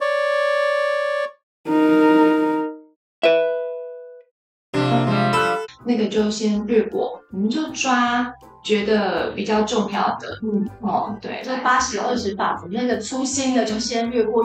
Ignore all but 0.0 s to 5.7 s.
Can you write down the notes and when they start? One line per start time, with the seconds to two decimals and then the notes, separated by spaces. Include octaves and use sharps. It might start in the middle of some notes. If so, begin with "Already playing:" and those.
0.01 C#5 D5
1.68 D#4 A#4
3.23 B4 E5
4.74 F2 C3 D4
4.91 A#3
5.07 F3 G3 G#3
5.33 A4 B5 F#6